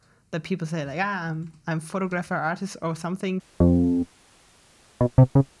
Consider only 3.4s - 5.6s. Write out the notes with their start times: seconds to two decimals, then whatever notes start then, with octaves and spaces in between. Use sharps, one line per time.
3.60 F2
5.01 B2
5.18 C3
5.35 C#3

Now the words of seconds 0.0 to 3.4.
that people say like ah I'm I'm photographer artist or something.